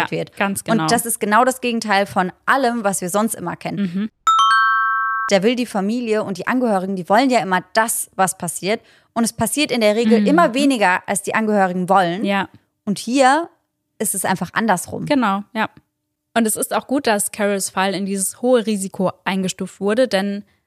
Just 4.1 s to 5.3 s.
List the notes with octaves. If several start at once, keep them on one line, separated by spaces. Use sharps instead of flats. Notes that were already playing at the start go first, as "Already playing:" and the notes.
E6
C#6
G6